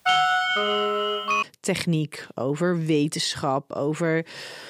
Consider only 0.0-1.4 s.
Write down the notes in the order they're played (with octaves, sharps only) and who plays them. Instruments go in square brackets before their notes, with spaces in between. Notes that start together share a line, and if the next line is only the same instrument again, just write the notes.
[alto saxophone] F#5 [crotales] E6 F7 G7
[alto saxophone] G#3 [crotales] D#6
[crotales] C#6 D#6 D#7